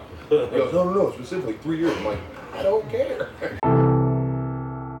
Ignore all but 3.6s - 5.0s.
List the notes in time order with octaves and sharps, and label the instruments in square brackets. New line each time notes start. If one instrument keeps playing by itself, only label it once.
[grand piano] C2 C3 E3 A4